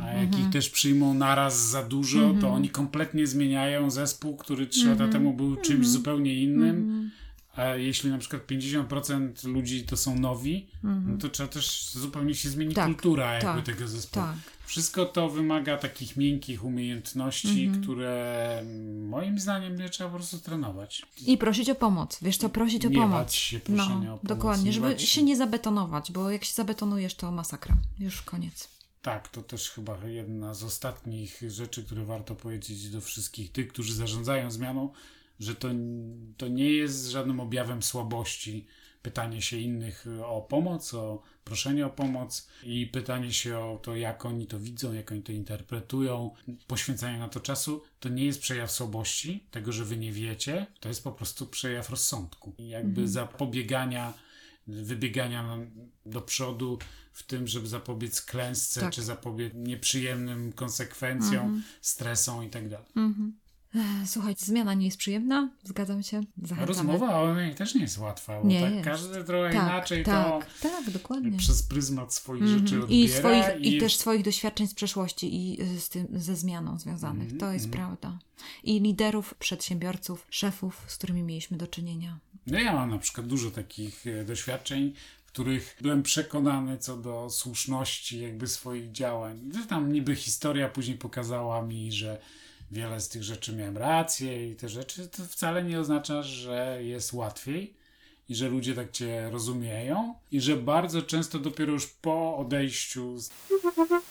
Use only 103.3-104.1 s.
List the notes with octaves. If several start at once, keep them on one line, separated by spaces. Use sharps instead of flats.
G4
F4
E4
F4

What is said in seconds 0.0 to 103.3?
A jak mm-hmm. ich też przyjmą naraz za dużo, to mhm. oni kompletnie zmieniają zespół, który trzy lata mhm. temu był czymś mhm. zupełnie innym a jeśli na przykład 50% ludzi to są nowi, mhm. no to trzeba też zupełnie się zmienić tak, kultura jakby tak, tego zespołu. Tak. Wszystko to wymaga takich miękkich umiejętności, mhm. które moim zdaniem nie trzeba po prostu trenować. I prosić o pomoc. Wiesz co, prosić o nie pomoc. Bać się proszenia no, o pomoc. Dokładnie, żeby się nie zabetonować, bo jak się zabetonujesz, to masakra. Już koniec. Tak, to też chyba jedna z ostatnich rzeczy, które warto powiedzieć do wszystkich tych, którzy zarządzają zmianą, że to, to nie jest żadnym objawem słabości pytanie się innych o pomoc, o proszenie o pomoc i pytanie się o to, jak oni to widzą, jak oni to interpretują, poświęcanie na to czasu, to nie jest przejaw słabości, tego, że wy nie wiecie, to jest po prostu przejaw rozsądku i jakby mhm. zapobiegania wybiegania do przodu w tym, żeby zapobiec klęsce, tak. czy zapobiec nieprzyjemnym konsekwencjom, mhm. stresom i tak. Mhm. Słuchaj, zmiana nie jest przyjemna, zgadzam się. Zachęcamy. Rozmowa o niej też nie jest łatwa, bo nie tak jest. każdy trochę tak, inaczej tak, to tak, dokładnie. przez pryzmat swoich mm -hmm. rzeczy odbiera. I, swoich, i, i też swoich doświadczeń z przeszłości i y, z tym, ze zmianą związanych. Mm -hmm. To jest mm -hmm. prawda. I liderów, przedsiębiorców, szefów, z którymi mieliśmy do czynienia. No ja mam na przykład dużo takich e, doświadczeń, w których byłem przekonany co do słuszności jakby swoich działań. Tam niby historia później pokazała mi, że wiele z tych rzeczy miałem rację i te rzeczy, to wcale nie oznacza, że jest łatwiej i że ludzie tak cię rozumieją i że bardzo często dopiero już po odejściu z